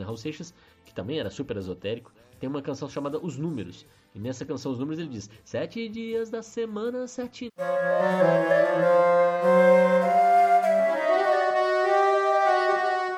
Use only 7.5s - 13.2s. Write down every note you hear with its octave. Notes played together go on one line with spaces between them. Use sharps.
F3 C#5
F3
D#5
F#3 D5
C#5
E3 C5
C#5
E3
D5
F3 C#5
E3
F3 C5
F#3 C5
G3 F5
G3 E5
C#4
E4
D#4
F#4
G4
F#4 D#5
D5
E5
D#5
F#4
G4
F#4
G4
F#4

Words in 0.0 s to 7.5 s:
Raul Seixas, que também era super esotérico, tem uma canção chamada Os Números. E nessa canção Os Números ele diz: Sete dias da semana, sete